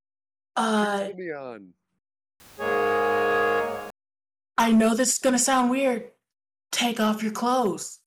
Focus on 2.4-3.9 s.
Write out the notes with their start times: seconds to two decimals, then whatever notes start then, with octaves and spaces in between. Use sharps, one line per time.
2.59 G#2 G#3 A#3 G#4 C#5